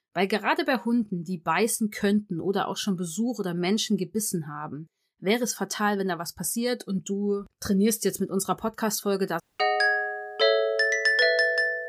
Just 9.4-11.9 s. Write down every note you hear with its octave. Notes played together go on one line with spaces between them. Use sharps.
G#4 D#5 F#5
G#6
A4 C#5 E5
A6
B6
A6
B4 E5 A6
A6
A6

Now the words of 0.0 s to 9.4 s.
Weil gerade bei Hunden, die beißen könnten oder auch schon Besuch oder Menschen gebissen haben, wäre es fatal, wenn da was passiert und du trainierst jetzt mit unserer Podcast-Folge da